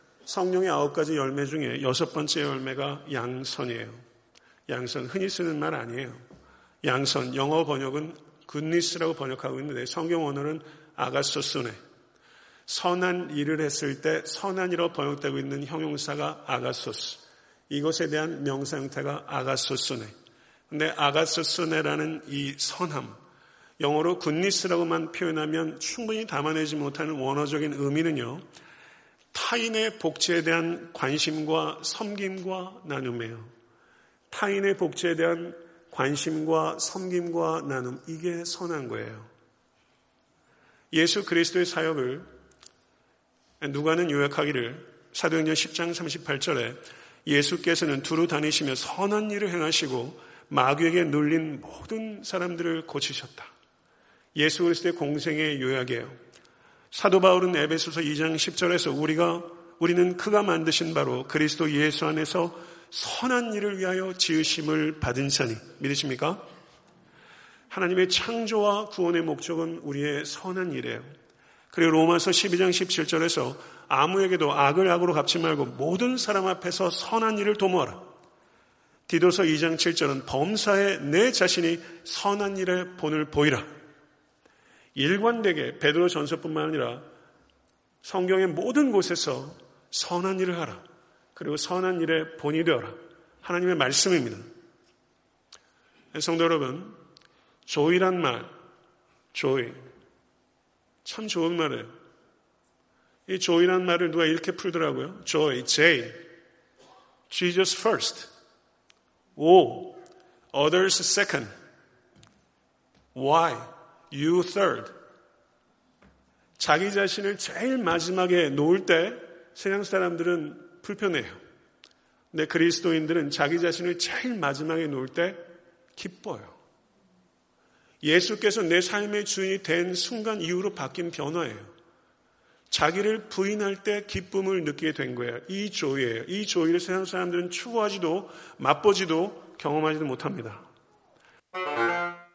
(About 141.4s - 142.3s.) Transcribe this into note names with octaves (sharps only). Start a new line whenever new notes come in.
F#3
D3
A#2
F3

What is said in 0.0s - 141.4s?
성령의 아홉 가지 열매 중에 여섯 번째 열매가 양선이에요. 양선, 흔히 쓰는 말 아니에요. 양선, 영어 번역은 굿니스라고 번역하고 있는데 성경 언어는 아가소스네. 선한 일을 했을 때 선한이라고 번역되고 있는 형용사가 아가소스. 이것에 대한 명사 형태가 아가소스네. 근데 아가소스네라는 이 선함, 영어로 굿니스라고만 표현하면 충분히 담아내지 못하는 원어적인 의미는요. 타인의 복지에 대한 관심과 섬김과 나눔이에요. 타인의 복지에 대한 관심과 섬김과 나눔, 이게 선한 거예요. 예수 그리스도의 사역을 누가는 요약하기를 사도행전 10장 38절에 예수께서는 두루 다니시며 선한 일을 행하시고 마귀에게 눌린 모든 사람들을 고치셨다. 예수 그리스도의 공생의 요약이에요. 사도 바울은 에베소서 2장 10절에서 우리가 우리는 그가 만드신 바로 그리스도 예수 안에서 선한 일을 위하여 지으심을 받은 자니 믿으십니까? 하나님의 창조와 구원의 목적은 우리의 선한 일이에요. 그리고 로마서 12장 17절에서 아무에게도 악을 악으로 갚지 말고 모든 사람 앞에서 선한 일을 도모하라. 디도서 2장 7절은 범사에 내 자신이 선한 일의 본을 보이라. 일관되게 베드로 전서뿐만 아니라 성경의 모든 곳에서 선한 일을 하라. 그리고 선한 일의 본이 되어라. 하나님의 말씀입니다. 성도 여러분, 조이란 말, 조이. 참 좋은 말이에요. 이 조이란 말을 누가 이렇게 풀더라고요. joy, J. Jesus first. O. Others second. Y. You third. 자기 자신을 제일 마지막에 놓을 때 세상 사람들은 불편해요. 근데 그리스도인들은 자기 자신을 제일 마지막에 놓을 때 기뻐요. 예수께서 내 삶의 주인이 된 순간 이후로 바뀐 변화예요. 자기를 부인할 때 기쁨을 느끼게 된 거예요. 이 조이예요. 이 조이를 세상 사람들은 추구하지도 맛보지도 경험하지도 못합니다.